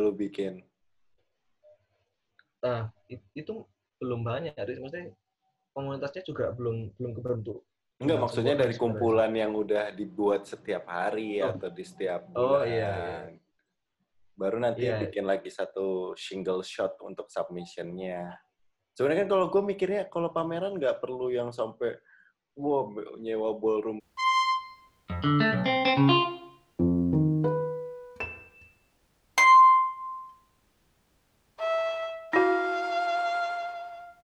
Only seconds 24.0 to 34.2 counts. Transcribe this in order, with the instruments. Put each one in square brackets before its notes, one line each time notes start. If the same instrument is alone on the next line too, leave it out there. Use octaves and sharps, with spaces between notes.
[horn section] C6
[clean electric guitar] F2
D3
A3
B1
C4
C4
C#3
F4
[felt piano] F2
D#3
B4
E7
[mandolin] C6
[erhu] E5
[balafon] E4 F#4 [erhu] F5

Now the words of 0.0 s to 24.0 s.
lu bikin? nah it- itu belum banyak maksudnya komunitasnya juga belum belum kebentuk Enggak, Nah, maksudnya dari sebenarnya. kumpulan yang udah dibuat setiap hari Oh. atau di setiap Oh, bulan. iya, iya. Baru nanti Iya. bikin lagi satu single shot untuk submissionnya. Sebenarnya kan kalau gue mikirnya kalau pameran nggak perlu yang sampai wow nyewa ballroom